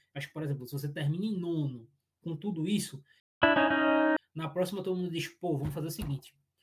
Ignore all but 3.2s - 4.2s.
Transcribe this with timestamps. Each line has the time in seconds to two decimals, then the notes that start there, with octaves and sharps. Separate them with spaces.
3.43 D4 E4
3.56 C#4 D#4
3.70 C#4 D#4